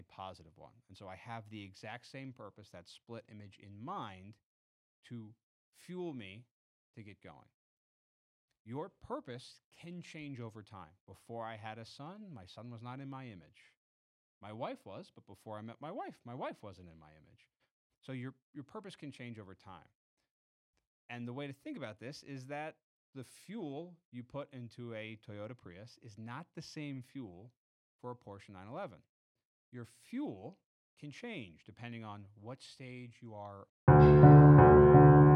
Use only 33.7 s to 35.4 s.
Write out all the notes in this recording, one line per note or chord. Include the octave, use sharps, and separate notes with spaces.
D2
D3
D2
D3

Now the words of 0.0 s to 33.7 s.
positive one. And so I have the exact same purpose, that split image in mind to fuel me to get going. Your purpose can change over time. Before I had a son, my son was not in my image. My wife was, but before I met my wife, my wife wasn't in my image. So your, your purpose can change over time. And the way to think about this is that the fuel you put into a Toyota Prius is not the same fuel for a Porsche 911. Your fuel can change depending on what stage you are